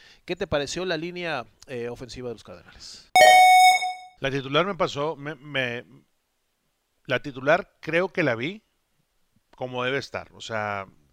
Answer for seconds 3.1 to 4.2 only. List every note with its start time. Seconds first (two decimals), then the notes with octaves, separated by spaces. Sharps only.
3.16 F#5
3.21 D#5
3.27 F#5